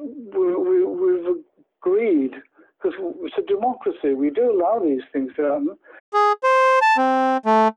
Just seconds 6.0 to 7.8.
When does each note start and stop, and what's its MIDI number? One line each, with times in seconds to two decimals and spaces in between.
6.14 6.32 68
6.44 6.79 72
6.82 6.97 81
6.97 7.37 60
7.45 7.68 57